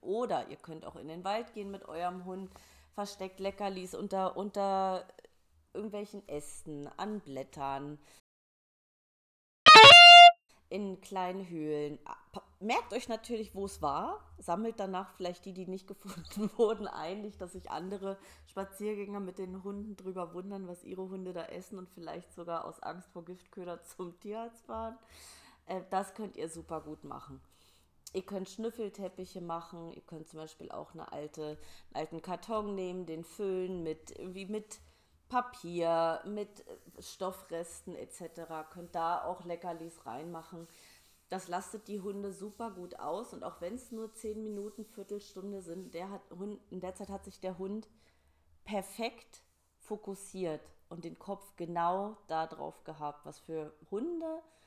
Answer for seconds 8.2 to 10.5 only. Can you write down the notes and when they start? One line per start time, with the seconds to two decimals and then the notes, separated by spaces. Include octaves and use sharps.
9.68 D#5
9.76 A4
9.84 C#5
9.92 F5